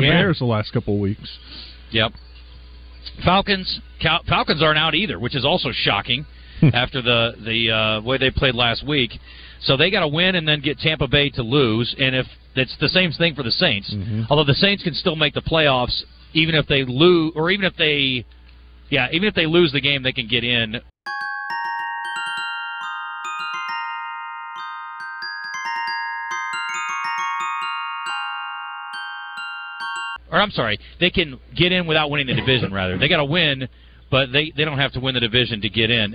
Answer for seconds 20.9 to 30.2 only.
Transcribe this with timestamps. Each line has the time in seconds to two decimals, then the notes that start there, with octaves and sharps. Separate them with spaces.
21.06 G#5 C#6 G6 G#6
21.21 G6
21.50 A#5 A#6
21.64 A#5 A#6
21.79 A#5 A#6
22.05 G6 G7
22.16 F6 F7
22.26 G6 G7
22.37 F6 F7
22.81 C6 D#6 G6
23.24 D#6 D#7
23.39 F6 F7
23.54 C6 C7
23.69 A#5 A#6
24.56 C6 D#6 G6
25.00 G6
25.22 G#6
25.44 G#6
25.54 C6 C7
25.65 A#5 A#6
25.76 A#5 A#6
25.87 G#6
26.31 C6 D#6 G6 C7
26.53 F6 F7
26.69 C#7
26.74 D#6 D#7
26.89 C#6 C#7
27.04 A#5 A#6
27.18 C#6 C#7
27.40 D#6 D#7
27.62 F6 F7
28.06 G#5 C6 F6 G6 F7
28.93 G6 G7
29.37 F6 F7
29.80 A#5 C#6 F6 G6 G7
29.96 F6 F7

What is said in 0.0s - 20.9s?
Bears the last couple of weeks. Yep. Falcons Cal- Falcons aren't out either, which is also shocking after the the uh, way they played last week. So they got to win and then get Tampa Bay to lose, and if it's the same thing for the Saints. Although the Saints can still make the playoffs even if they lose, or even if they, yeah, even if they lose the game, they can get in.